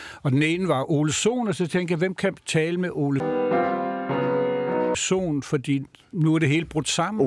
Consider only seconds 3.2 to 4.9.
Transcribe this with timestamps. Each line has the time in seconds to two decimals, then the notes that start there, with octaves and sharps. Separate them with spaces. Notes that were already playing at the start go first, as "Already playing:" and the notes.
Already playing: D#3 G3 B3
3.51 G3 C4 F4
4.09 C#3 F#3 B3
4.67 F#3 B3 D#4